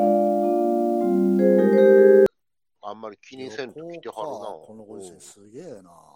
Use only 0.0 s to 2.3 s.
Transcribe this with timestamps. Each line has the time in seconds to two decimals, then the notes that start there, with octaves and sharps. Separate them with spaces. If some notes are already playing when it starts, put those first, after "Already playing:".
Already playing: G#3 D4 F4 D5 F5
0.41 A#3 D4 F4
1.01 G3 C4 F4
1.39 G#4 C5
1.58 G#3 D#4 G4 A#4
1.73 C5
1.78 G4 A#4
1.98 G#4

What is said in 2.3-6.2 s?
あんまり気にせんと来てはるな。旅行かこのご時世すげえな。